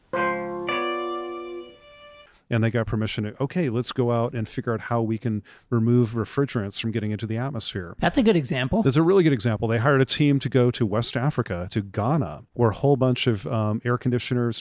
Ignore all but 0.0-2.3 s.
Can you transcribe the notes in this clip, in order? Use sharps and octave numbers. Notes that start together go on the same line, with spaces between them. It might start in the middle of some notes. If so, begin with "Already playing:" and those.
C#2 F3 F4 C5
B3 C#5 D5